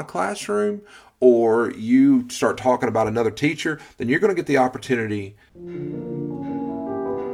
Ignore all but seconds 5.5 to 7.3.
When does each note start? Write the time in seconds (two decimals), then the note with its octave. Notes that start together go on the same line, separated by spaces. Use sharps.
5.55 F3
5.74 D3
5.93 A#3
6.11 D3
6.30 C#4
6.49 A#3
6.68 E4
6.87 G4
7.06 B3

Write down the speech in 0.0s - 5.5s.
classroom or you start talking about another teacher, then you're going to get the opportunity